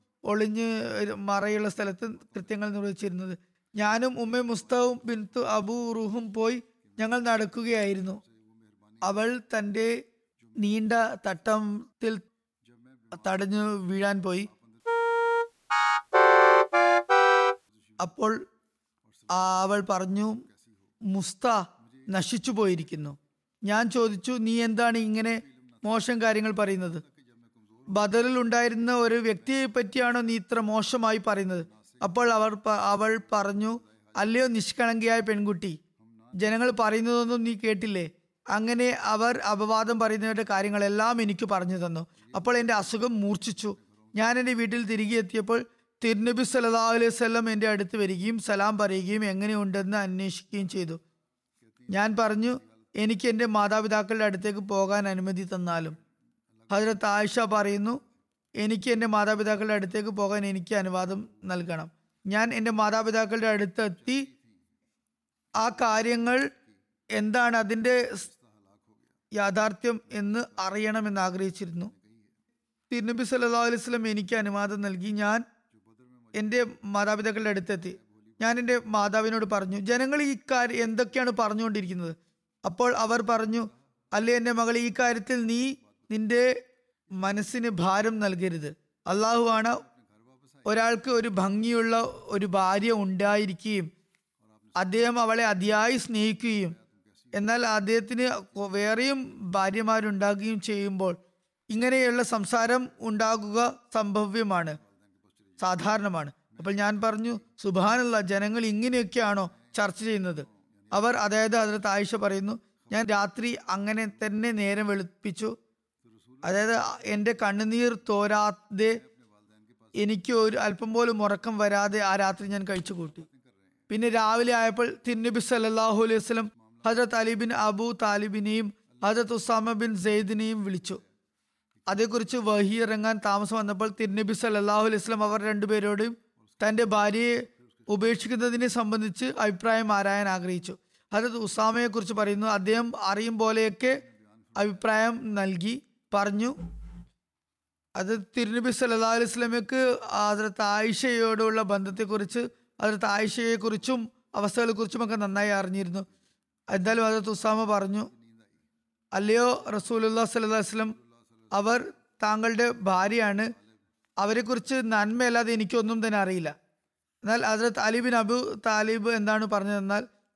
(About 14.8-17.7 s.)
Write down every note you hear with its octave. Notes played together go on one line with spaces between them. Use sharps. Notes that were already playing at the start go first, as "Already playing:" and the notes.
A#4
G#5 A#5 C#6 D#6 F6 F#6
F#4 G4 A4 C5 D5 F#5
F4 D5 F5 G#5 D6
G4 B4 F#5 G5 E6 G6